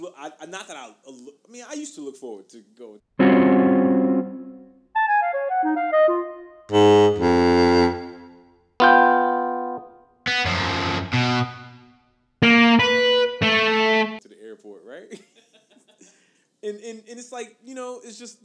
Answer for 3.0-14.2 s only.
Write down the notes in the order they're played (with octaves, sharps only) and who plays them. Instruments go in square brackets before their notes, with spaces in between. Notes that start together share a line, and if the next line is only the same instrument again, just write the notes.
[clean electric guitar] G3 C4 C#4 F4 F#4
[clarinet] A5
G#5
F5
C#5
F#5
D#4
F5
D#5
F4
[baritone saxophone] G#2
F2
[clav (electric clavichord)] B3 F4 G5
[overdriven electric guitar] B3
F#2 F3
B2
[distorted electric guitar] A#3
B4
A3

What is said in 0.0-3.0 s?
look. I, I not that I. I mean, I used to look forward to going